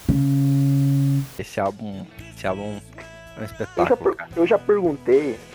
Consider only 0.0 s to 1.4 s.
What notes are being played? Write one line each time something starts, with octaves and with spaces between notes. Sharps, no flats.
C#3